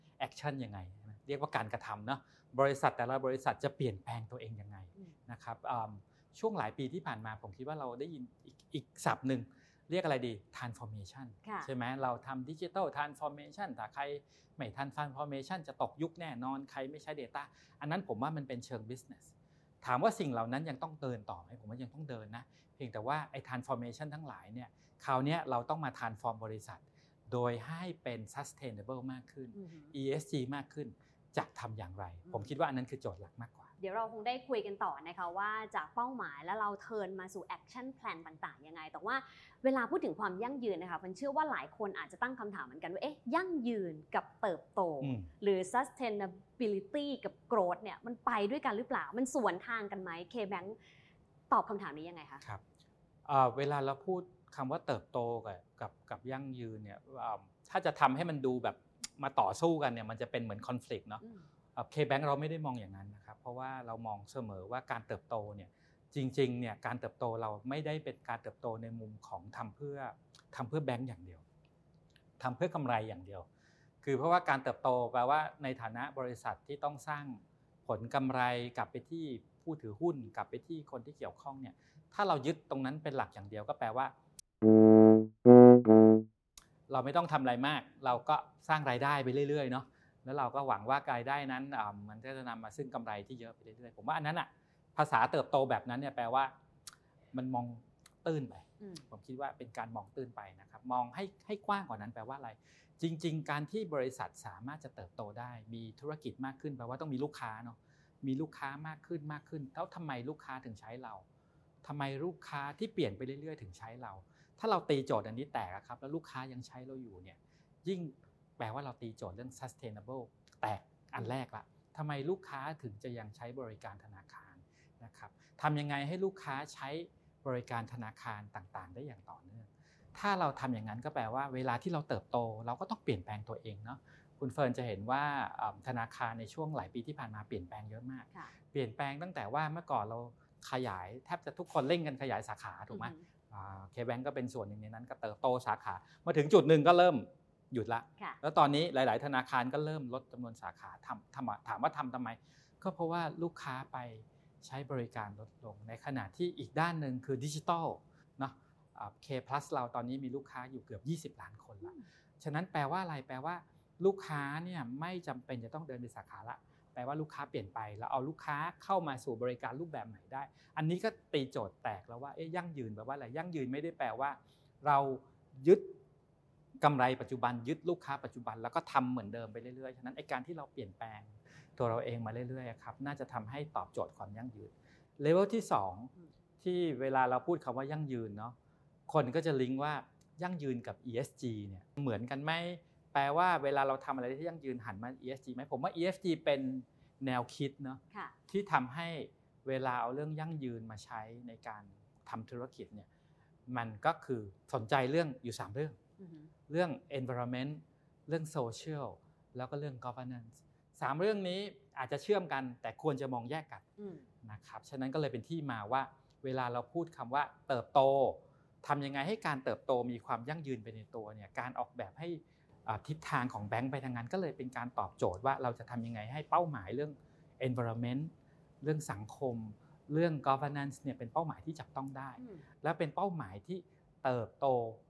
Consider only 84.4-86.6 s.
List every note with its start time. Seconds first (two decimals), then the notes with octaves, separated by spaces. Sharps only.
84.62 A2
85.46 B2
85.87 A2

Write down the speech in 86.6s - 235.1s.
เราไม่ต้องทำอะไรมาก เราก็สร้างรายได้ไปเรื่อยๆเนาะแล้วเราก็หวังว่ารายได้นั้นมันก็จะนำมาซึ่งกำไรที่เยอะไปเรื่อยๆผมว่าอันนั้นอะภาษาเติบโตแบบนั้นเนี่ยแปลว่ามันมองตื้นไปผมคิดว่าเป็นการมองตื้นไปนะครับ มองให้ให้กว้างกว่านั้นแปลว่าอะไรจริง ๆ การที่บริษัทสามารถจะเติบโตได้ มีธุรกิจมากขึ้นแปลว่าต้องมีลูกค้าเนาะมีลูกค้ามากขึ้นมากขึ้นแล้วทำไมลูกค้าถึงใช้เราทำไมลูกค้าที่เปลี่ยนไปเรื่อยๆ ถึงใช้เราถ้าเราตีโจทย์อันนี้แตกครับ แล้วลูกค้ายังใช้เราอยู่เนี่ยยิ่ง แปลว่าเราตีโจทย์เรื่อง sustainable แตกอันแรกละทำไมลูกค้าถึงจะยังใช้บริการธนาคารนะครับทำยังไงให้ลูกค้าใช้บริการธนาคารต่างๆ ได้อย่างต่อเนื่องถ้าเราทำอย่างนั้นก็แปลว่าเวลาที่เราเติบโต เราก็ต้องเปลี่ยนแปลงตัวเองเนาะคุณเฟิร์นจะเห็นว่าธนาคารในช่วงหลายปีที่ผ่านมาเปลี่ยนแปลงเยอะมากเปลี่ยนแปลงตั้งแต่ว่าเมื่อก่อนเราขยายแทบจะทุกคนเร่งกันขยายสาขาถูกไหมเคแบงก็เป็นส่วนหนึ่งในนั้นก็เติบโตสาขามาถึงจุดหนึ่งก็เริ่มหยุดละแล้วตอนนี้หลาย ๆ ธนาคารก็เริ่มลดจำนวนสาขาทำทำถามว่าทำทำไมก็เพราะว่าลูกค้าไปใช้บริการลดลง ในขณะที่อีกด้านหนึ่งคือดิจิทัลเนาะเคพลัสเราตอนนี้มีลูกค้าอยู่เกือ บ 20 ล้านคนละ ฉะนั้นแปลว่าอะไรแปลว่าลูกค้าเนี่ยไม่จำเป็นจะต้องเดินไปสาขาละแปลว่าลูกค้าเปลี่ยนไปแล้วเอาลูกค้าเข้ามาสู่บริการรูปแบบใหม่ได้อันนี้ก็ตีโจทย์แตกแล้วว่าเอ๊ยยั่งยืนแปลว่าอะไรยั่งยืนไม่ได้แปลว่าเรายึดกำไรปัจจุบันยึดลูกค้าปัจจุบันแล้วก็ทำเหมือนเดิมไปเรื่อยๆ ฉะนั้นไอการที่เราเปลี่ยนแปลงตัวเราเองมาเรื่อยๆครับน่าจะทำให้ตอบโจทย์ความยั่งยืนเลเวลที่ 2 ที่เวลาเราพูดคำว่ายั่งยืนเนาะ คนก็จะลิงก์ว่า ยั่งยืนกับ ESG เนี่ยเหมือนกันไหม แปลว่าเวลาเราทำอะไรที่ยั่งยืนหันมา ESG ไหมผมว่า ESG เป็น แนวคิดเนาะที่ทำให้เวลาเอาเรื่องยั่งยืนมาใช้ในการทำธุรกิจเนี่ยมันก็คือ สนใจเรื่องอยู่ 3 เรื่อง เรื่อง environment เรื่อง social แล้วก็เรื่อง governance สามเรื่องนี้อาจจะเชื่อมกัน แต่ควรจะมองแยกกันนะครับฉะนั้นก็เลยเป็นที่มาว่าเวลาเราพูดคำว่าเติบโตทำยังไงให้การเติบโตมีความยั่งยืนไปในตัวเนี่ยการออกแบบให้ทิศทางของแบงก์ไปทางนั้นก็เลยเป็นการตอบโจทย์ว่าเราจะทำยังไงให้เป้าหมายเรื่อง environment เรื่องสังคม เรื่อง governance เนี่ยเป็นเป้าหมายที่จับต้องได้ และเป็นเป้าหมายที่เติบโต